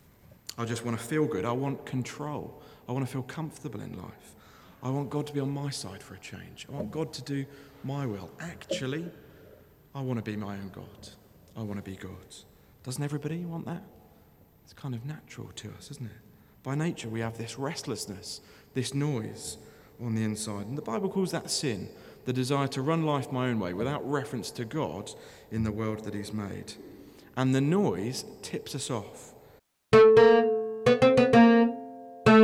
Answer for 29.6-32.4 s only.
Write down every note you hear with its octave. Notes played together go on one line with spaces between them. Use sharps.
A3
A#3
B3
C4
B3
A#3
A3